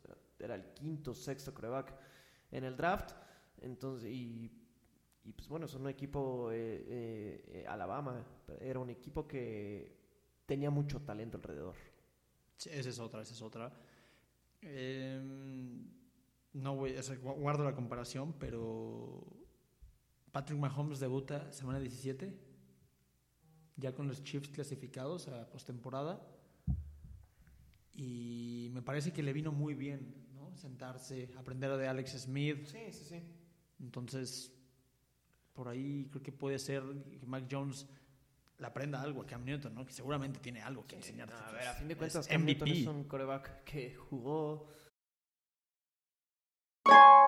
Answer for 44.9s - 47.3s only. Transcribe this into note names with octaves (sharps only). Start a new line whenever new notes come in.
C#5 G#5 C6 C#6